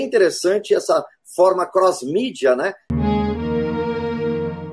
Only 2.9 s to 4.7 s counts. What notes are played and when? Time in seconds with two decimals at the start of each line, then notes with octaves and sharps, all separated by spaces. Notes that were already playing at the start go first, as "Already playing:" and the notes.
Already playing: D#2 C#3
3.00 G#3 G#4
3.37 F2 D#3 A#3 A#4
4.13 F2 D#3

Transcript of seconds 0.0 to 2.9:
interessante essa forma cross-mídia, né?